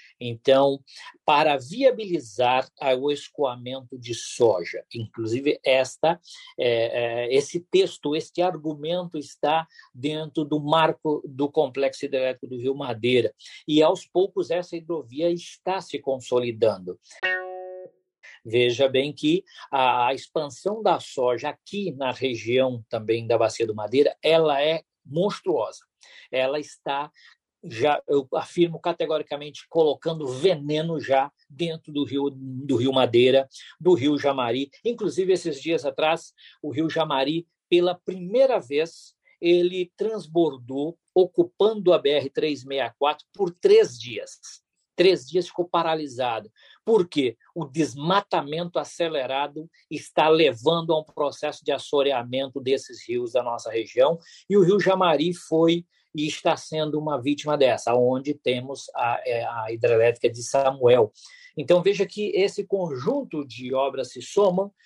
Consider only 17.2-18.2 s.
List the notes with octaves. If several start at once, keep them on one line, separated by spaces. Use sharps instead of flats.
F#4 C#5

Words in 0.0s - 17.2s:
Então, para viabilizar o escoamento de soja, inclusive esta, é, é, esse texto, este argumento está dentro do marco do complexo hidrelétrico do Rio Madeira e aos poucos essa hidrovia está se consolidando.